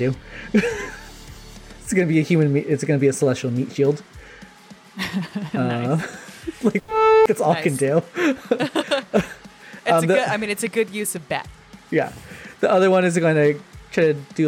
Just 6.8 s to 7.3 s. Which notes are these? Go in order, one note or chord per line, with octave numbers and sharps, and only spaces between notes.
A4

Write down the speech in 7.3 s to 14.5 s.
that's all it can do. it's a Um, the- good. I mean, it's a good use of bat. Yeah. The other one is going to try to do